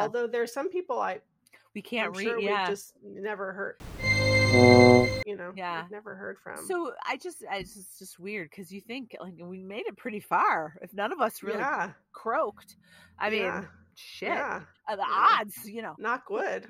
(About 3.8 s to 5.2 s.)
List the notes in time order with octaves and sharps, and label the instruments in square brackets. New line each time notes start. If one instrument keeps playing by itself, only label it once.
[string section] G#1 C5 C7
[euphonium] B2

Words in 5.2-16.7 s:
You know, Yeah. we've never heard from. so i just I, it's just, just weird because you think like we made it pretty far if none of us really yeah, croaked i mean yeah, shit yeah. uh, the odds you know Knock wood.